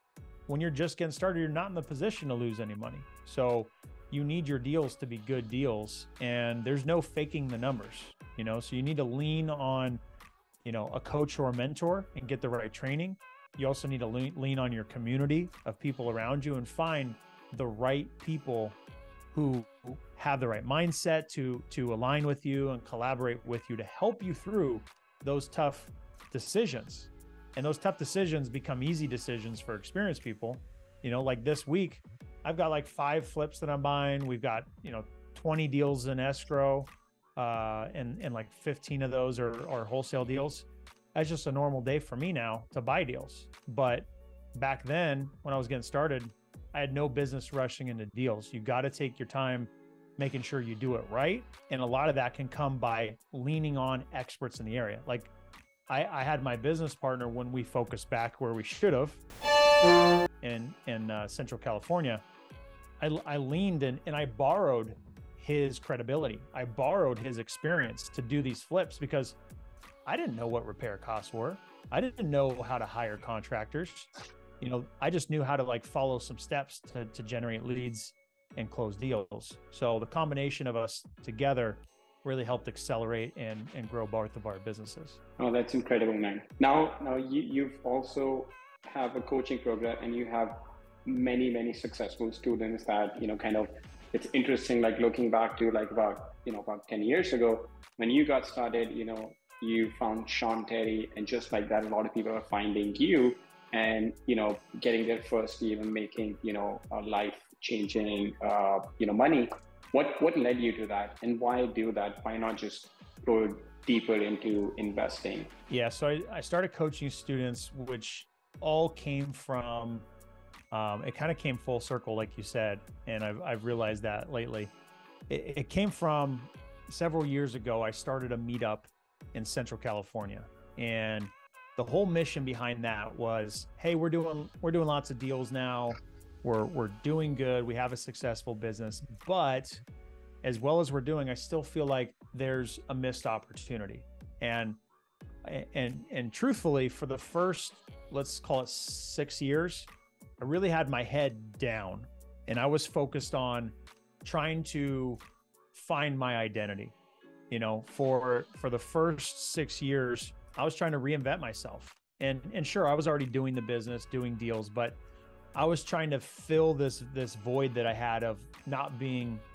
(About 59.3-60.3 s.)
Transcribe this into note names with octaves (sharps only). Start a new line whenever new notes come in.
D5 A5
F3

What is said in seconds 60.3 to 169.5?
in in uh, Central California. I, I leaned in and I borrowed his credibility. I borrowed his experience to do these flips because I didn't know what repair costs were. I didn't know how to hire contractors. You know, I just knew how to like follow some steps to, to generate leads and close deals. So the combination of us together really helped accelerate and, and grow both of our businesses. Oh, that's incredible, man. Now, now you, you've also have a coaching program and you have many, many successful students that, you know, kind of, it's interesting, like looking back to like about, you know, about 10 years ago, when you got started, you know, you found Sean Terry and just like that, a lot of people are finding you and, you know, getting their first even making, you know, a life changing, uh, you know, money what what led you to that, and why do that? Why not just go deeper into investing? Yeah, so I, I started coaching students, which all came from. Um, it kind of came full circle, like you said, and I've I've realized that lately. It, it came from several years ago. I started a meetup in Central California, and the whole mission behind that was, hey, we're doing we're doing lots of deals now we're we're doing good we have a successful business but as well as we're doing i still feel like there's a missed opportunity and and and truthfully for the first let's call it 6 years i really had my head down and i was focused on trying to find my identity you know for for the first 6 years i was trying to reinvent myself and and sure i was already doing the business doing deals but I was trying to fill this this void that I had of not being